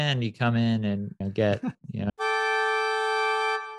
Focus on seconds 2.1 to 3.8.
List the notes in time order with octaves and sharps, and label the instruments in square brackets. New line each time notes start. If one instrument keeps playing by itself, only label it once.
[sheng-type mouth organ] A4 G5 D6